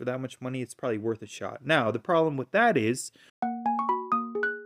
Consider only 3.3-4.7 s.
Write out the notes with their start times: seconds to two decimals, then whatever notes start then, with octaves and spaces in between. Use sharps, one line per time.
3.42 A#3 F#5
3.65 A#3 G#5
3.79 C#6
3.89 F#4 B5
4.12 A#3 D#6
4.35 G#4
4.43 F#6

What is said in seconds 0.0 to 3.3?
that much money, it's probably worth a shot. Now, the problem with that is,